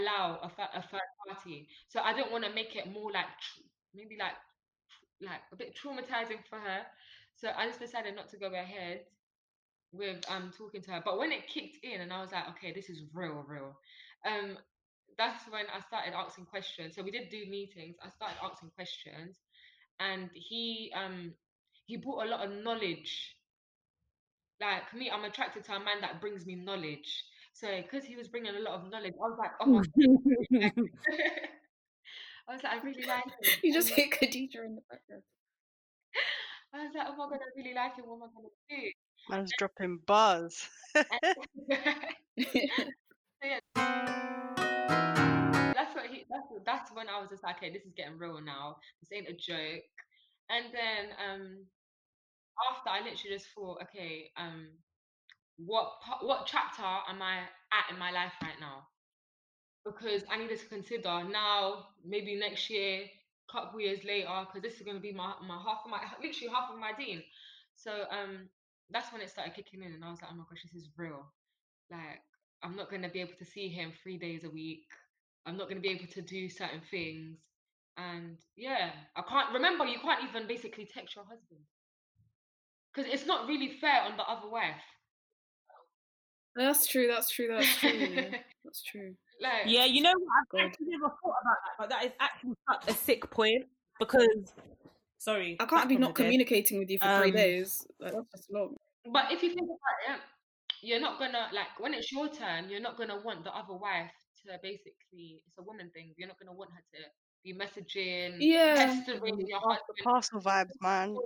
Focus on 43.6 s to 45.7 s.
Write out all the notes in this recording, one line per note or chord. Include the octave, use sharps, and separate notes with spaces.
B3 C4 C5 F#5
D5
F#4 D#5
E3 D#4 A#4 B4 C6
F#2 A#2 D#3 A#4 D5 F#5
A#4 B4 C#5 D#5 G#5 A5